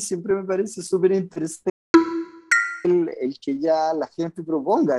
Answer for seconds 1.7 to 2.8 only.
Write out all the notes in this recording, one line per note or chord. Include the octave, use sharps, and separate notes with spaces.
E4
F6 A#6 B6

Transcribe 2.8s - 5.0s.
el, el, que ya la gente proponga